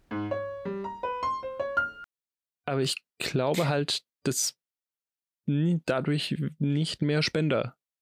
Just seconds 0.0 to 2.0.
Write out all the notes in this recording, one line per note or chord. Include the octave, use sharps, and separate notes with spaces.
G#2
C#5
G3
A#5
B4
C6
C5
C#5
F6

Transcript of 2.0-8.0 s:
Aber ich glaube halt, dass dadurch nicht mehr Spender